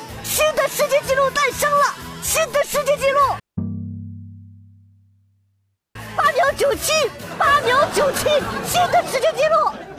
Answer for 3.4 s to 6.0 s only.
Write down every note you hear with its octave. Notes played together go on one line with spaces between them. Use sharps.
G2 E3 G3 A#3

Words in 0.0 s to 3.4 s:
：“新的世界纪录诞生了！新的世界纪录，